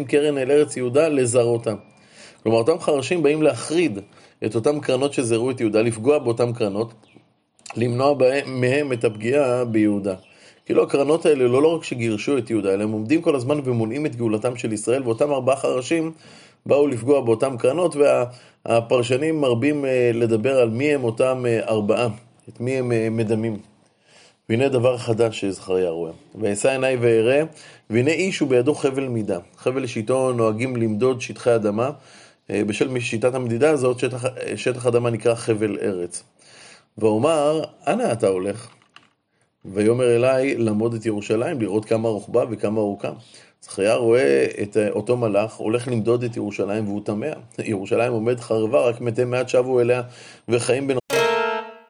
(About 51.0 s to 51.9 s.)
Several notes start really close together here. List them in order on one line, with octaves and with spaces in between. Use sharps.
C#4 A#3 A3 A#4